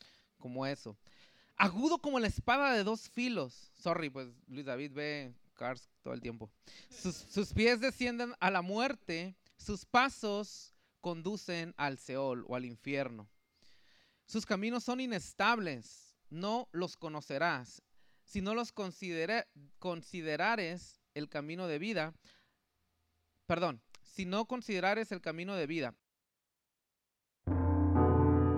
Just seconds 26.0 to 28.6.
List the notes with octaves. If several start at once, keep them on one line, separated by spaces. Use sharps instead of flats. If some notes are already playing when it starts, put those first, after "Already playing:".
F2 D4
B2 D3